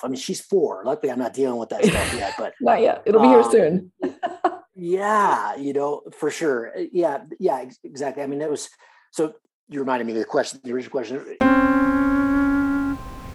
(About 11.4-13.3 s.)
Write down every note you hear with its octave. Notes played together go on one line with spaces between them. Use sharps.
C4 C#4